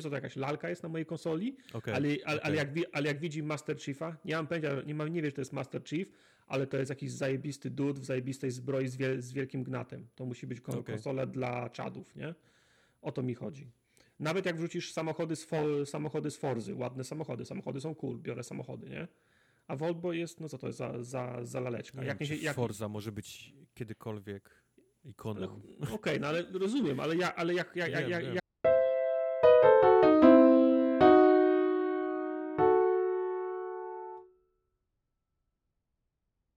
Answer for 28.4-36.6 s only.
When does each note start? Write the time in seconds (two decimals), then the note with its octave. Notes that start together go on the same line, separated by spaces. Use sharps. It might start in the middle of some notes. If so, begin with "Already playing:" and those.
28.64 C5 E5
29.43 B4 D#5
29.62 A4 C5
29.82 F#4 A4
30.03 D#4
30.22 C4 E4
31.01 D#4 F#4
32.58 F#4 A4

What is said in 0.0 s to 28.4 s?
Co to jakaś lalka jest na mojej konsoli? Okej, ale, ale, ale, okej. jak, ale jak widzi Master Chiefa, nie mam pojęcia, nie, mam, nie wie, że to jest Master Chief, ale to jest jakiś zajebisty dude w zajebistej zbroi z, wiel, z wielkim gnatem. To musi być kon, Okej. konsola dla czadów, nie? O to mi chodzi. Nawet jak wrzucisz samochody z, fo, samochody z Forzy, ładne samochody, samochody są cool, biorę samochody, nie? A Voltboy jest, no co to jest za, za, za laleczka? Nie jak wiem, nie jak, Forza może być kiedykolwiek ikoną. Okej, no ale rozumiem, ale, ja, ale jak, jak, jak, Wiem, jak,